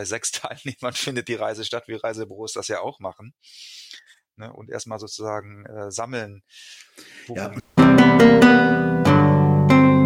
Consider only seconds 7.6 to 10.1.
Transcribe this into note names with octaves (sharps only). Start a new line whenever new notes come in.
E2 C3 E3 G3 C4
B3
A#3
B3
G2 D3 F#3
C4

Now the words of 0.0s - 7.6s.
sechs Teilnehmern findet die Reise statt, wie Reisebüros das ja auch machen. Ne? Und erstmal sozusagen äh, sammeln. Ja, und